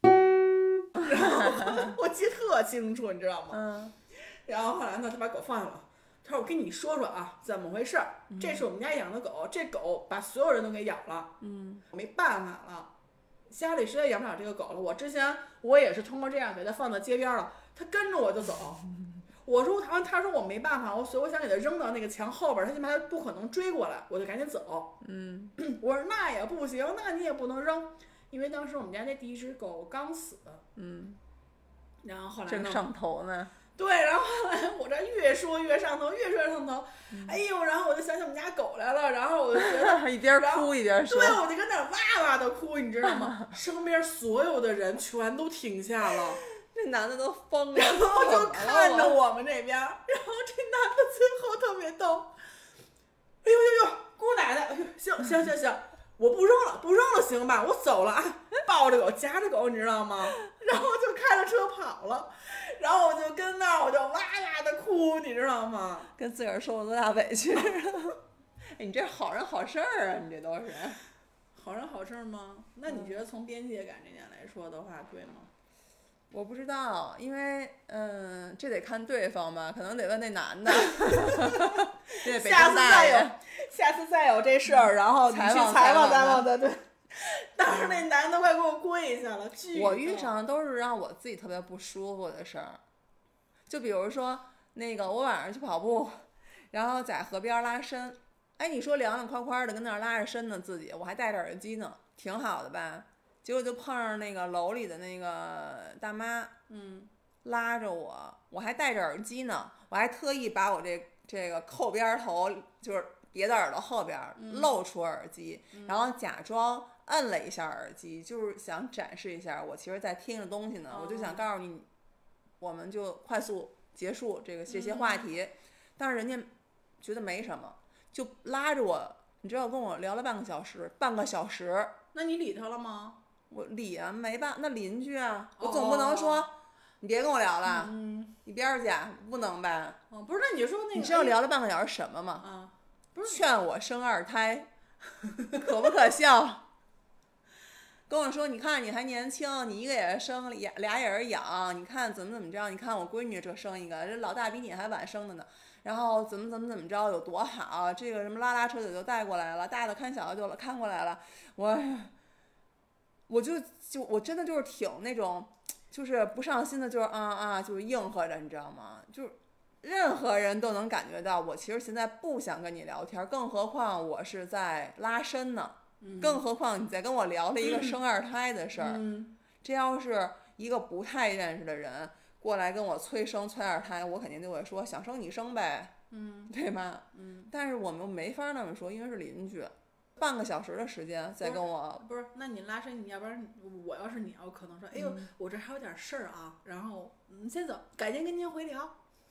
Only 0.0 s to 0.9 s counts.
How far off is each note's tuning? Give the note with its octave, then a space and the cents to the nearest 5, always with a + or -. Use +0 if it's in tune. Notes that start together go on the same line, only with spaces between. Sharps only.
F#4 +35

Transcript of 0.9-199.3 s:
然后我记得特清楚，你知道吗？嗯然后后来呢，他把狗放下了。他说：“我跟你说说啊，怎么回事儿？这是我们家养的狗，这狗把所有人都给咬了。嗯，我没办法了，家里实在养不了这个狗了。我之前我也是通过这样给它放到街边了，它跟着我就走。我说他他说我没办法，我所以我想给它扔到那个墙后边它，他起码它不可能追过来，我就赶紧走。嗯，我说那也不行，那你也不能扔，因为当时我们家那第一只狗刚死。嗯，然后后来呢？正上头呢，对，然后后来我这越说越上头，越说越上头，嗯哎呦，然后我就想起我们家狗来了，然后我就觉得， 一边哭一边说对，，我就跟那哇哇的哭，你知道吗？身边所有的人全都停下了，这男的都疯了，然后就看着我我们这边，然后这男的最后特别逗，哎呦呦呦，姑奶奶，哎呦，行行行行。我不扔了，不扔了，行吧？我走了啊，抱着狗，夹着狗，你知道吗？然后就开着车跑了，然后我就跟那儿，我就哇哇的哭，你知道吗？跟自个儿受了多大委屈。哎，你这好人好事儿啊，你这都是。好人好事儿吗？那你觉得从边界感这点来说的话，对吗？我不知道，因为嗯，这得看对方吧，可能得问那男的。下次再有，，下次再有这事儿，然后你去采访采访他，对。当时那男的快给我跪下了，巨我遇上的都是让我自己特别不舒服的事儿，就比如说那个我晚上去跑步，然后在河边儿拉伸，哎，你说凉凉快快的跟那儿拉着伸呢，自己我还戴着耳机呢，挺好的吧？结果就碰上那个楼里的那个大妈，嗯，拉着我，我还戴着耳机呢，我还特意把我这这个扣边头就是别在耳朵后边露出耳机，然后假装摁了一下耳机，就是想展示一下我其实在听着东西呢，我就想告诉你，我们就快速结束这个这些话题，但是人家觉得没什么，就拉着我，你知道跟我聊了半个小时，半个小时。那你理他了吗？我理啊，没办那邻居啊，我总不能说、你别跟我聊了，嗯，一边儿去，不能呗？哦，不是，那你就说那个，你知道哎聊了半个小时什么吗？啊？不是劝我生二胎，可不可笑？跟我说，你看你还年轻，你一个也是生，俩俩也是养，你看怎么怎么着？你看我闺女这生一个，这老大比你还晚生的呢。然后怎么怎么怎么着有多好？这个什么拉拉扯扯就带过来了，大的看小的就看过来了。我，我就就我真的就是挺那种，就是不上心的，就是啊啊，就是应和着，你知道吗？就是任何人都能感觉到，我其实现在不想跟你聊天，更何况我是在拉伸呢。更何况你在跟我聊了一个生二胎的事儿，嗯，这要是一个不太认识的人过来跟我催生催二胎，我肯定就会说想生你生呗，嗯，对吧？嗯，但是我们没法那么说，因为是邻居，半个小时的时间再跟我，不是，那你拉伸，你要不然我要是你，我可能说，哎呦，我这还有点事儿啊，然后你，先走，改天跟您回聊。